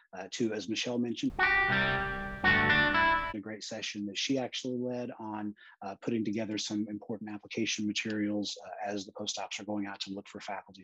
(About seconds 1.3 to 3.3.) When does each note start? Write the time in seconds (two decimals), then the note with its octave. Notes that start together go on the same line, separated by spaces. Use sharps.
1.39 F#4
1.43 G4
1.68 C2 C3 G3
2.44 G2 D3 A3 F#4
2.70 D4
2.94 E4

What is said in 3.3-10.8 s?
a great session that she actually led on uh, putting together some important application materials uh, as the postdocs are going out to look for faculty